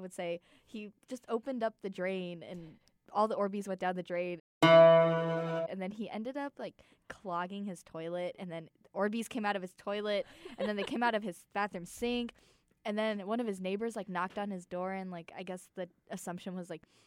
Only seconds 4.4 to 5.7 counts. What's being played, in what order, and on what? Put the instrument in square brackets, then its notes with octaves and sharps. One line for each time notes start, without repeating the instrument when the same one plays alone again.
[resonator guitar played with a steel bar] E3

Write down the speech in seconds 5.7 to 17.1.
and then he ended up like clogging his toilet and then Orbeez came out of his toilet and then they came out of his bathroom sink and then one of his neighbors like knocked on his door and like I guess the assumption was like